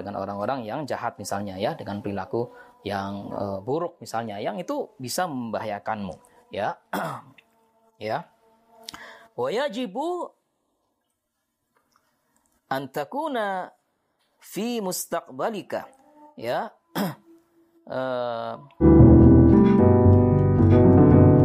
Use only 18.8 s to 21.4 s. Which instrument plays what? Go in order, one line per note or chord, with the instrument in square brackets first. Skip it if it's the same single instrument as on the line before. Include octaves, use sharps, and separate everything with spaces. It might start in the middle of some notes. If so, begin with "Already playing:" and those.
Already playing: [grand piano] D2 [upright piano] E3 G3
[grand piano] E1
C3
[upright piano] G3 [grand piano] A3
[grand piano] G2 [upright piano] B2
[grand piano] G1
D3
[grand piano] G1 [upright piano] A2
[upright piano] B2
[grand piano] F#2 [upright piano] C3
[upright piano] D3
[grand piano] G1 [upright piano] B2